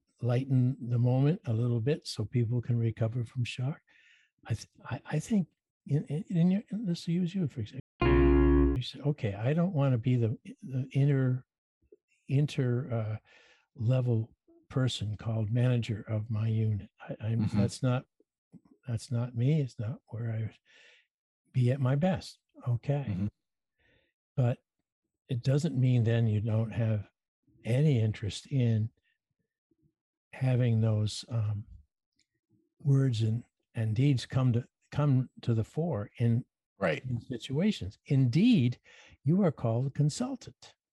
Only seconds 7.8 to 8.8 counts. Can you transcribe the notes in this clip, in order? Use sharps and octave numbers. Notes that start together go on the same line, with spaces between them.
B1 C#3 F4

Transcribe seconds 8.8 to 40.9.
You say, okay, I don't want to be the, the inner, inter uh, level person called manager of my unit. I, mm-hmm. That's not that's not me. It's not where I be at my best. Okay. Mm-hmm. But it doesn't mean then you don't have any interest in having those um, words and, and deeds come to come to the fore in right in situations. Indeed, you are called a consultant.